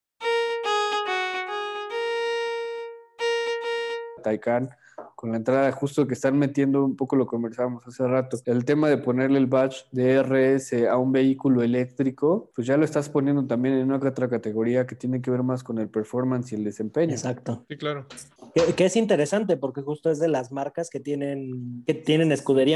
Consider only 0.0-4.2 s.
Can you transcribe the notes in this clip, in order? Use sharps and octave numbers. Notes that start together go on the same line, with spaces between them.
A#4
G#4
F#4
G#4
A#4
A#4
A#4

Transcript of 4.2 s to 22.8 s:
Taycan con la entrada justo que están metiendo un poco lo conversábamos hace rato, el tema de ponerle el badge de RS a un vehículo eléctrico, pues ya lo estás poniendo también en una otra categoría que tiene que ver más con el performance y el desempeño. Exacto. Sí, claro. Que, que es interesante porque justo es de las marcas que tienen, que tienen escudería